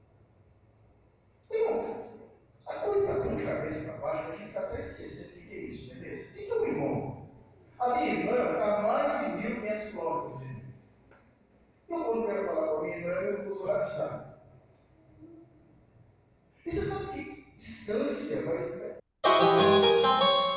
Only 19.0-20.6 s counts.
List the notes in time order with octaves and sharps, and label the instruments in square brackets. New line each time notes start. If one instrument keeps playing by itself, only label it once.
[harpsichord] E4 F#4 G#4 C5 D5 D#5
E3 G4
G2 G#3 D5 G#5
A#4 G#5
C4
C#5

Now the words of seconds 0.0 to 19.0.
Irmão, a coisa com cabeça para baixo, a gente está até esquecendo o que é isso, não é mesmo? O que é um irmão? A minha irmã está a mais de 1.500 quilômetros de mim. Eu, quando quero falar com a minha irmã, eu uso o WhatsApp. E você sabe que distância vai,